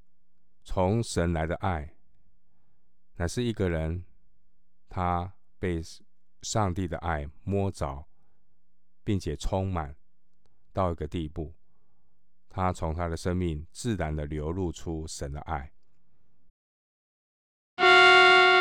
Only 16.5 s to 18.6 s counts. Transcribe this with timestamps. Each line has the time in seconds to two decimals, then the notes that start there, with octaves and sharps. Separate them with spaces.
17.79 F#4 F5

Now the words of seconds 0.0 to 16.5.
从神来的爱，乃是一个人他被上帝的爱摸着，并且充满到一个地步，他从他的生命自然的流露出神的爱。